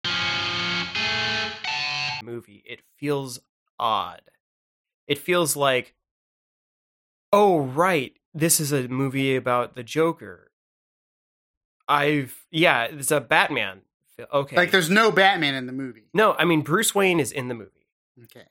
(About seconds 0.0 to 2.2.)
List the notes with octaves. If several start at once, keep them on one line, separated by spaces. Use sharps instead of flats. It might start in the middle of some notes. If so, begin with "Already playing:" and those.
F3 C#4
A3 G#4
F#5 A5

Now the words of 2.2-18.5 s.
movie, it feels odd. It feels like oh right this is a movie about the joker i've yeah it's a batman okay Like, there's no Batman in the movie. no i mean bruce wayne is in the movie Okay.